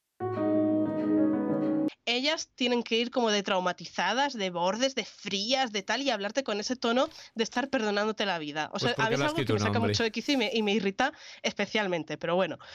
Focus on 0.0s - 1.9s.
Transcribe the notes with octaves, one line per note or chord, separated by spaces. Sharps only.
A2 F#4
G#3 D#4
F#4
B3
D#3 D#4
G#3 D#4
C#4 F#4
B3 D#4
D#3 C#4
A3